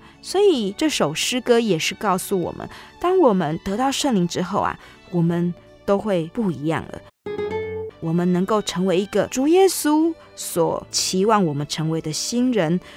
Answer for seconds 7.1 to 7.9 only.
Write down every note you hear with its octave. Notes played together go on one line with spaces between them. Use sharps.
D3 G#4
G#4
F#2
A4
F#2